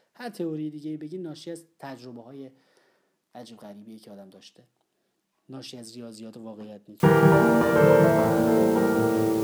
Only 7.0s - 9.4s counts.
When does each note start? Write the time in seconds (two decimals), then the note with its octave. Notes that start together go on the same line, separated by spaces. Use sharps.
7.03 E3 G4 A#4
7.23 E3
7.32 A#4 D5
7.41 A#3
7.61 A#3 A#4 D5
7.76 E3 A4 C5
7.89 A#4 D5
7.99 E3 C5 E5
8.18 A2 A#4 D5
8.37 A#3
8.47 A4 C5
8.57 G3
8.76 G3 G4 A#4
8.95 A2
9.15 A2